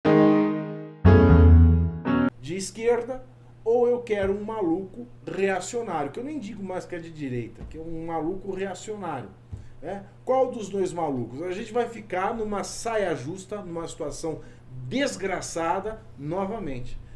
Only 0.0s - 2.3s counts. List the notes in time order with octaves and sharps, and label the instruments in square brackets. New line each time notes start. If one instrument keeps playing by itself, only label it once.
[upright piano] D#3 G#3 D#4
[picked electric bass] F#2 [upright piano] B2 A3 C#4 E4 G#4
[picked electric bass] E2
[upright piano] B2 F#3 C#4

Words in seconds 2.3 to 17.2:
de esquerda, ou eu quero um maluco reacionário, que eu nem digo mais que é de direita, que é um maluco reacionário. né? Qual dos dois malucos? A gente vai ficar numa saia justa, numa situação desgraçada novamente.